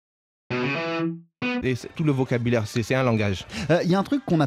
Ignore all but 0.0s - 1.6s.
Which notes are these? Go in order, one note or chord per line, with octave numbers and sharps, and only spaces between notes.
B2
C#3
E3
B3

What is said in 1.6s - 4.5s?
et tout le vocabulaire c'est un langage Euh, Il y a un truc qu'on n'a